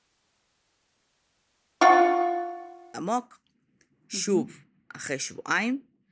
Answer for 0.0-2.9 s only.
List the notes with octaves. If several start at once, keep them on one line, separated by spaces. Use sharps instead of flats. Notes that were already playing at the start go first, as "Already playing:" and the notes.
F4 F#5 C#6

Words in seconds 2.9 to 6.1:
עמוק. שוב, אחרי שבועיים.